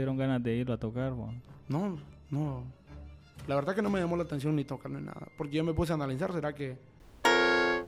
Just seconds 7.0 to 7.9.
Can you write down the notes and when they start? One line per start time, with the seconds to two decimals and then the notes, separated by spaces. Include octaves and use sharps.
7.25 F2 A#4 C#5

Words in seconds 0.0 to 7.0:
dieron ganas de irlo a tocar, weón. No, no. La verdad que no me llamó la atención ni tocarlo ni nada. Porque yo me puse a analizar, ¿será que...?